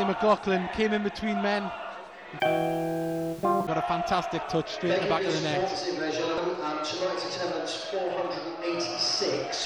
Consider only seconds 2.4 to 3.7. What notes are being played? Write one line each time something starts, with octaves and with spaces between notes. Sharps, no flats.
E3 F#4 D#5 G5
G3 F4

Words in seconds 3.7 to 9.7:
got a fantastic touch straight in the back of the net. Responsive, ladies and gentlemen, and tonight's attendance 486.